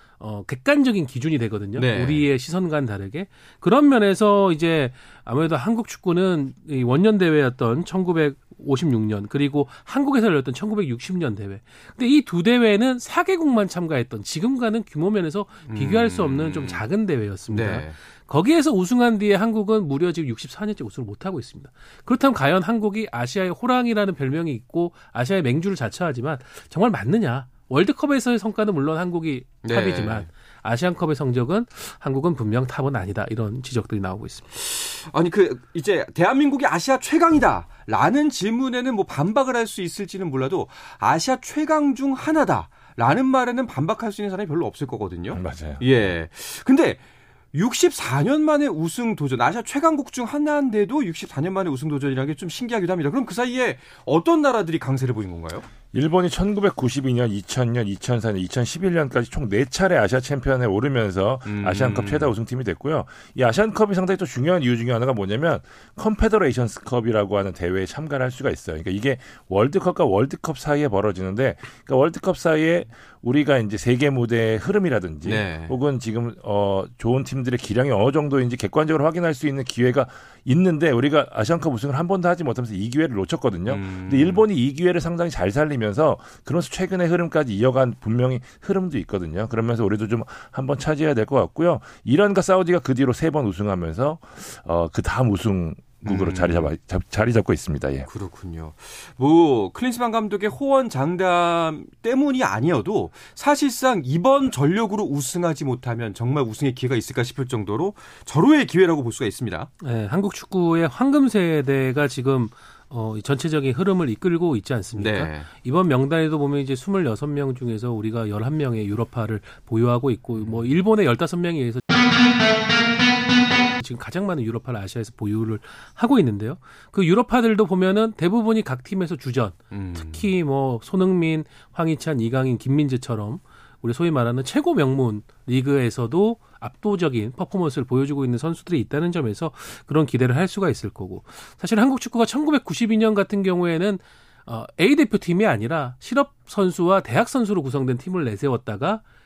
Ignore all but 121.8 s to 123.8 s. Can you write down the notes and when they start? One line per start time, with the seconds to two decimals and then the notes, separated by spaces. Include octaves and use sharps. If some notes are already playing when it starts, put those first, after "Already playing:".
121.91 A#3
121.95 B3
122.12 A#3
122.17 B3
122.40 A3
122.70 A#3
122.99 B3
123.29 B3
123.51 B3